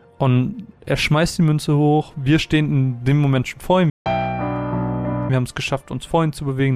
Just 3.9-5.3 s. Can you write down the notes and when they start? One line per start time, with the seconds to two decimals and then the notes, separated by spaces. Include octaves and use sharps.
4.06 B1 E5 G5
4.39 B2 B3 D4
4.72 B1
5.05 B2 B3 D4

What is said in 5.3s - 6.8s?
Wir haben es geschafft, uns vor ihm zu bewegen.